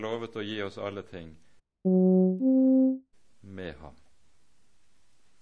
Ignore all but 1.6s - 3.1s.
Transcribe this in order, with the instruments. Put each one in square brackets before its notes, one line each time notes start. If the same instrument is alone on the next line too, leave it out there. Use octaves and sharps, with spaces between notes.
[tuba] F#3
C4